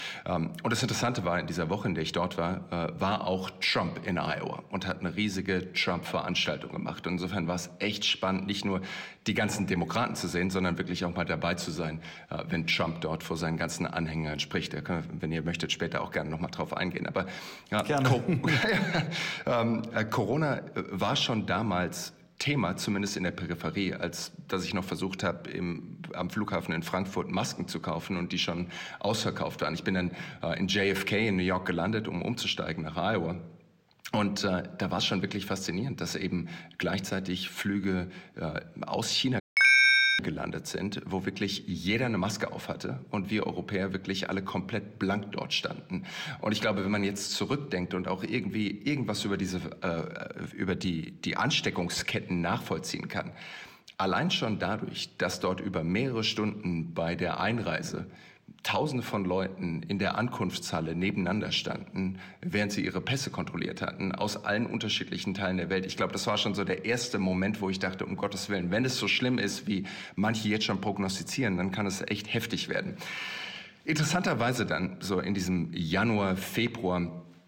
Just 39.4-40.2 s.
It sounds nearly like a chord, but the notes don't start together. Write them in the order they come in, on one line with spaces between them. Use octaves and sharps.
C#7 G6 D7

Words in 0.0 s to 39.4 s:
Ähm, und das Interessante war, in dieser Woche, in der ich dort war, äh, war auch Trump in Iowa und hat eine riesige Trump-Veranstaltung gemacht. Und insofern war es echt spannend, nicht nur die ganzen Demokraten zu sehen, sondern wirklich auch mal dabei zu sein, äh, wenn Trump dort vor seinen ganzen Anhängern spricht. Da können wir, wenn ihr möchtet, später auch gerne nochmal drauf eingehen. Aber ja, gerne. Co ähm, äh, Corona äh, war schon damals Thema, zumindest in der Peripherie, als dass ich noch versucht habe, im, am Flughafen in Frankfurt Masken zu kaufen und die schon ausverkauft waren. Ich bin dann äh, in JFK in New York gelandet, um umzusteigen nach Iowa und äh, da war es schon wirklich faszinierend, dass eben gleichzeitig Flüge äh, aus China